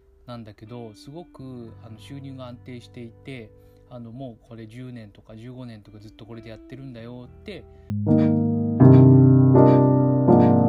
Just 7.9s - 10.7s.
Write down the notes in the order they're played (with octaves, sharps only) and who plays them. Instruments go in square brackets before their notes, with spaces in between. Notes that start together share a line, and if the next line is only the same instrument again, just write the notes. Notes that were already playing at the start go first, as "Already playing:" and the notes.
Already playing: [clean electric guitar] G#2
[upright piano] D#3 A#3 D#4
[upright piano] G2 D#3 G3 [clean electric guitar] C3
[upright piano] G3 D4 F4 A#4 D#5
G#2 F3 A#3 D4 F4